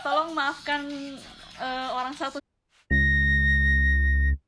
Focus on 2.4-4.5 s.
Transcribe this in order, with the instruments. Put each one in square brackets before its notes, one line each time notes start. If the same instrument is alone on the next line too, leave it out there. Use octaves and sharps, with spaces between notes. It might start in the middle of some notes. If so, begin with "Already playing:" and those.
[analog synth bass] C#2 [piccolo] A#6